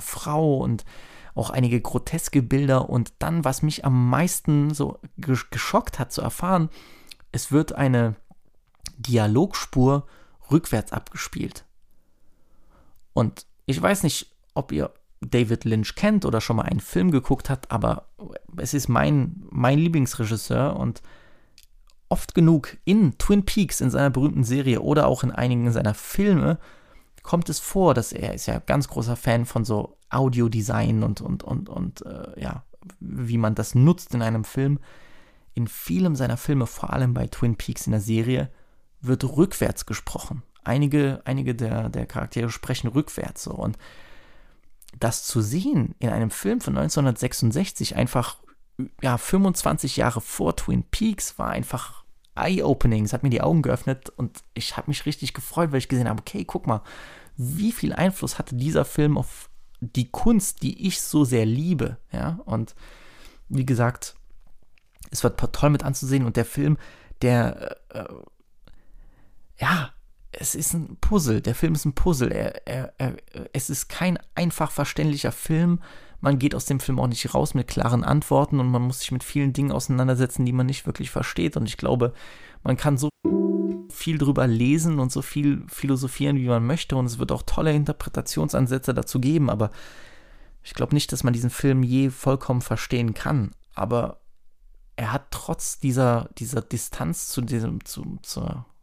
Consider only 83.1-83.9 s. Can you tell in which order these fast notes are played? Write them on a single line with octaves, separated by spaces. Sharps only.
E4 F4 G3